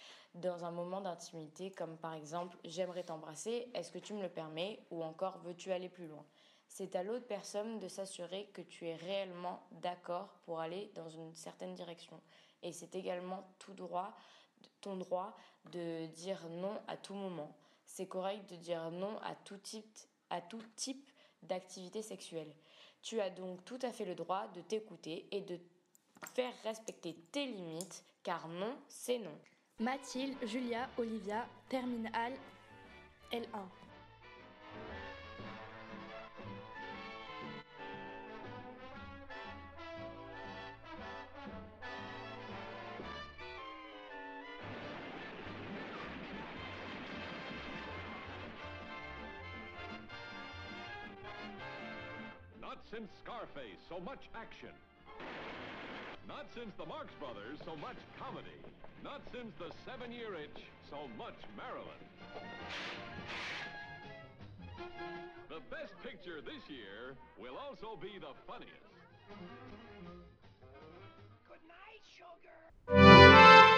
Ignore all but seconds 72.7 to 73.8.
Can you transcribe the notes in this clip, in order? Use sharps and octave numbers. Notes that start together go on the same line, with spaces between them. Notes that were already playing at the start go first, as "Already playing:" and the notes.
F2 C3 G3 B4 D5
A4 C5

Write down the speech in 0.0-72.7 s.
Dans un moment d'intimité, comme par exemple j'aimerais t'embrasser, est-ce que tu me le permets? ou encore veux-tu aller plus loin? C'est à l'autre personne de s'assurer que tu es réellement d'accord pour aller dans une certaine direction. Et c'est également tout droit, ton droit de dire non à tout moment. C'est correct de dire non à tout type, à tout type d'activité sexuelle. Tu as donc tout à fait le droit de t'écouter et de faire respecter tes limites, car non, c'est non. Mathilde, Julia, Olivia, terminale L1. Not since Scarface, so much action. Not since the Marx Brothers, so much comedy. Not since the Seven Year Itch, so much Maryland. The best picture this year will also be the funniest. Good night, sugar.